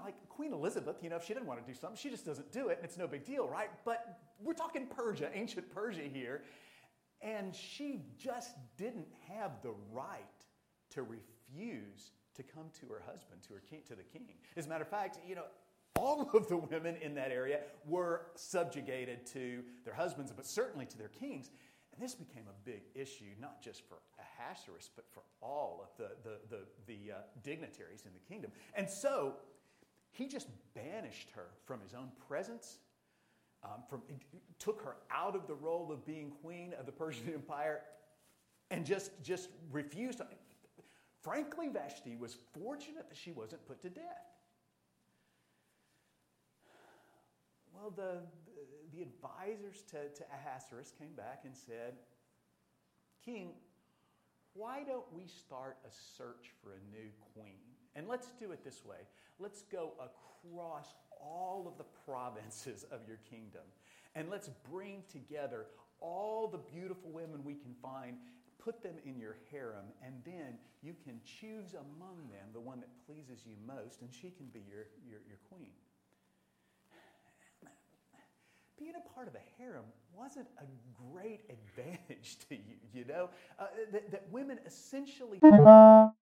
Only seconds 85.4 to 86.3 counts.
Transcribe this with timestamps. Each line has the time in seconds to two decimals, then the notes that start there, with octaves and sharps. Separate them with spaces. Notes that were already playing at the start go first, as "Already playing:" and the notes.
85.44 D#4
85.51 G#3
85.58 D3
85.65 A3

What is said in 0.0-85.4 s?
like Queen Elizabeth, you know, if she didn't want to do something, she just doesn't do it, and it's no big deal, right? But we're talking Persia, ancient Persia here, and she just didn't have the right to refuse to come to her husband, to her king, to the king. As a matter of fact, you know, all of the women in that area were subjugated to their husbands, but certainly to their kings. And this became a big issue, not just for Ahasuerus, but for all of the, the, the, the uh, dignitaries in the kingdom. And so he just banished her from his own presence, um, from, took her out of the role of being queen of the Persian Empire, and just, just refused. Frankly, Vashti was fortunate that she wasn't put to death. Well, the, the, advisors to, to Ahasuerus came back and said, King, why don't we start a search for a new queen? And let's do it this way. Let's go across all of the provinces of your kingdom and let's bring together all the beautiful women we can find put them in your harem, and then you can choose among them the one that pleases you most, and she can be your, your, your queen. Being a part of a harem wasn't a great advantage to you, you know? Uh, that, that women essentially